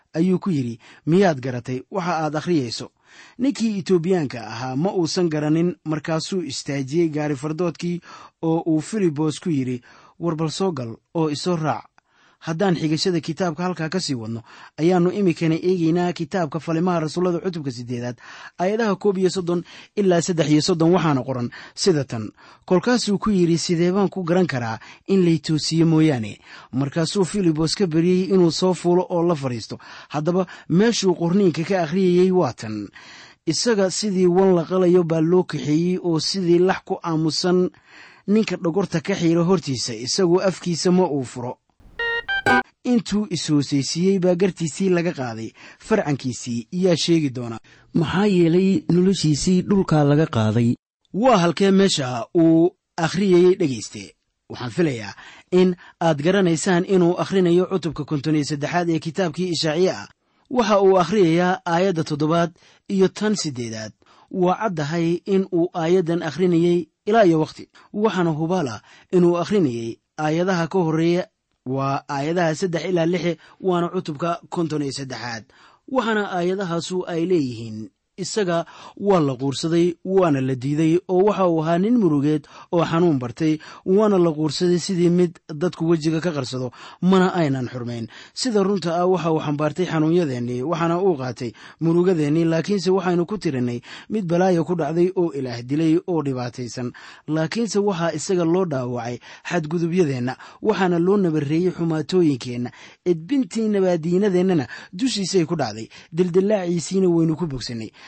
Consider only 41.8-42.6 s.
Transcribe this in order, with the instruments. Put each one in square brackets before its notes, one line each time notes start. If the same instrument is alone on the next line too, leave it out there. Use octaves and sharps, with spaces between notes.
[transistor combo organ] A#4
G5
[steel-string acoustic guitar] B3 G5 [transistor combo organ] F#4 G4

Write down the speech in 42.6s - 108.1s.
intuu is-hoosaysiiyey baa gartiisii laga qaaday. Farcankiisii yaa sheegi doonaa maxaa yeelay noloshiisii dhulkaa laga qaaday? Waa halkee meesha uu akhriyayey dhegayste? Waxaan filayaa in aad garanaysaan inuu akhrinayo cutubka konton iyo saddexaad ee kitaabkii ishaaciye ah. Waxa uu akhriyayaa aayadda toddobaad iyo tan siddeedaad. Waa caddahay in uu aayaddan akhrinayey ilaa iyo wakhti waxaana hubaala inuu akhrinayay aayadaha ka horreeya waa aayadaha saddex ilaa lixe waana cutubka konton iyo saddexaad waxaana aayadahaasu ay leeyihiin isaga waa la quursaday waana la diiday oo waxa uu ahaa nin murugeed oo xanuun bartay waana la quursaday sidii mid dadku wejiga ka qarsado mana aynan xurmayn sida runta ah waxa uu xambaartay xanuunyadeennii waxaana uu qaatay murugadeennii laakiinse waxaynu ku tirinay mid balaaya ku dhacday oo ilaah dilay oo dhibaataysan. Laakiinse waxaa isaga loo dhaawacay xadgudubyadeenna waxaana loo nabareeyey xumaatooyinkeenna edbintii nabaadiinadeennana dushiisay ku dhacday dildillaaciisiina waynu ku bogsanay